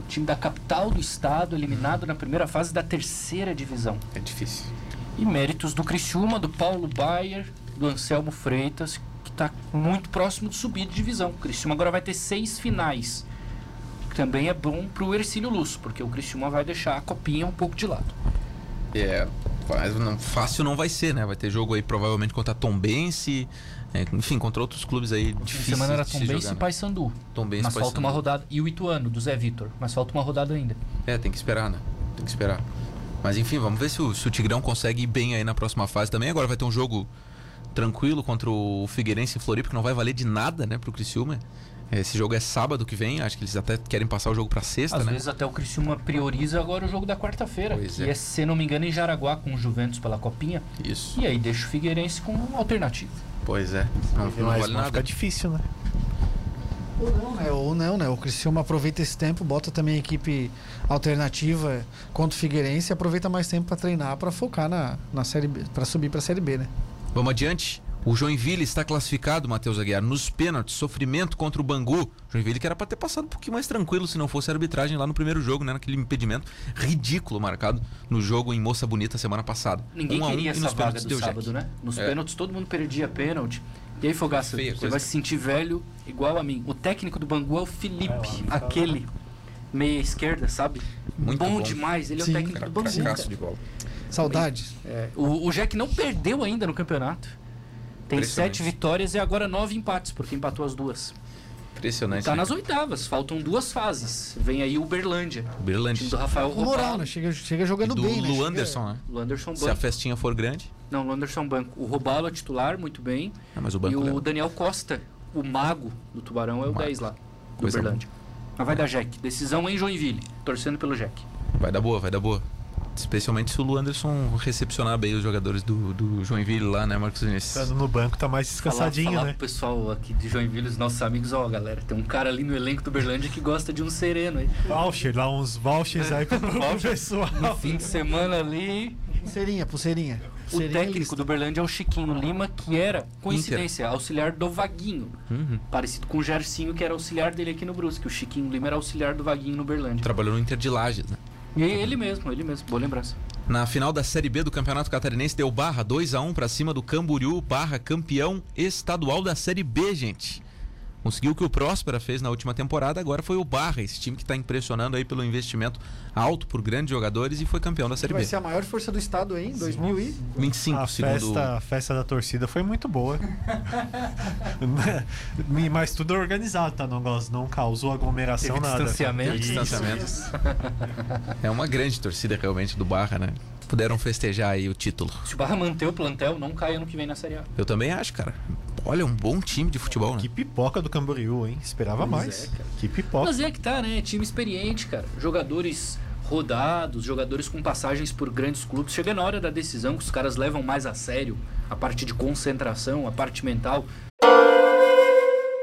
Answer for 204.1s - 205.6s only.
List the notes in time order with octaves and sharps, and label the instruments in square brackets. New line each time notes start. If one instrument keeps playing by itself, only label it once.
[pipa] A#3 B3 D4 [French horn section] B4 [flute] C5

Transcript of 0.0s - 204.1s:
O time da capital do estado, eliminado na primeira fase da terceira divisão. É difícil. E méritos do Criciúma, do Paulo Baier, do Anselmo Freitas, que está muito próximo de subir de divisão. O Criciúma agora vai ter seis finais. Também é bom pro Ercílio Luz, porque o Criciúma vai deixar a copinha um pouco de lado. É, mas não, fácil não vai ser, né? Vai ter jogo aí provavelmente contra a Tombense, é, enfim, contra outros clubes aí difíceis semana era se Tombense e né? Paysandu. Tombense, Mas falta uma rodada. E o Ituano, do Zé Vitor. Mas falta uma rodada ainda. É, tem que esperar, né? Tem que esperar. Mas enfim, vamos ver se o, se o Tigrão consegue ir bem aí na próxima fase também. Agora vai ter um jogo tranquilo contra o Figueirense em Floripa, que não vai valer de nada, né, pro Criciúma. Esse jogo é sábado que vem, acho que eles até querem passar o jogo pra sexta, Às né? vezes até o Criciúma prioriza agora o jogo da quarta-feira. Pois Que é. é, se não me engano, em Jaraguá com o Juventus pela copinha. Isso. E aí deixa o Figueirense com um alternativo. Pois é. Não, não vale nada. ficar difícil, né? Ou não, né? Ou não, né? O Criciúma aproveita esse tempo, bota também a equipe alternativa contra o Figueirense e aproveita mais tempo pra treinar, pra focar na, na série B, pra subir pra série B, né? Vamos adiante. O Joinville está classificado, Matheus Aguiar, nos pênaltis, sofrimento contra o Bangu. Joinville que era pra ter passado um pouquinho mais tranquilo se não fosse a arbitragem lá no primeiro jogo, né? Naquele impedimento ridículo marcado no jogo em Moça Bonita semana passada. Ninguém Um a um, queria e essa vaga do sábado, Jack. né? Nos É. pênaltis todo mundo perdia pênalti. E aí, Fogaça, Feia você coisa. vai se sentir velho igual a mim. O técnico do Bangu é o Felipe, aquele meia esquerda, sabe? Muito bom, bom. demais. Ele é Sim, o técnico Cara, do Bangu. de bola. Saudades. É, o, o Jack não perdeu ainda no campeonato. Tem sete vitórias e agora nove empates, porque empatou as duas. Impressionante. Tá né? nas oitavas, faltam duas fases. Vem aí o Berlândia. Uberlândia. Time do Rafael Com moral, Robalo. né? Chega, chega jogando do bem, né? Lu Anderson, né? O Anderson Se a Banco. festinha for grande. Não, o Anderson Banco. O Robalo é titular, muito bem. Ah, mas o e banco o leva. Daniel Costa, o mago do Tubarão, é o Mago. 10 lá. Do Berlândia. Mas vai dar Jack. Decisão em Joinville. Torcendo pelo Jack. Vai dar boa, vai dar boa. Especialmente se o Lu Anderson recepcionar bem os jogadores do, do Joinville lá, né, Marcos Vinícius? Estando no banco tá mais descansadinho, falar, falar né? pro pessoal aqui de Joinville, os nossos amigos, ó, galera, tem um cara ali no elenco do Berlândia que gosta de um sereno aí. Voucher, dá uns vouchers aí pro, pro pessoal. No fim de semana ali, Pulseirinha, pulseirinha. o técnico lista. do Berlândia é o Chiquinho Lima, que era, coincidência, auxiliar do Vaguinho. Uhum. Parecido com o Gercinho, que era auxiliar dele aqui no Brusque. O Chiquinho Lima era auxiliar do Vaguinho no Berlândia. Trabalhou no Inter de Lages, né? E ele mesmo, ele mesmo, boa lembrança. Na final da Série B do Campeonato Catarinense deu barra 2 a 1 pra cima do Camboriú, barra campeão estadual da Série B, gente. Conseguiu o que o Próspera fez na última temporada, agora foi o Barra, esse time que tá impressionando aí pelo investimento alto por grandes jogadores e foi campeão da Série Vai B. ser a maior força do estado aí, em 2000 e... 25 A segundo festa, a festa da torcida foi muito boa. Mas tudo organizado, tá? Não, não causou aglomeração, Teve nada. distanciamento. Isso. distanciamento. É uma grande torcida realmente do Barra, né? Puderam festejar aí o título. Se o Barra manter o plantel, não cai ano que vem na Série A. Eu também acho, cara. Olha, um bom time de futebol, né? Que pipoca do Camboriú, hein? Esperava Pois mais. é, que pipoca. Mas é que tá, né? Time experiente, cara. Jogadores rodados, jogadores com passagens por grandes clubes. Chega na hora da decisão que os caras levam mais a sério a parte de concentração, a parte mental.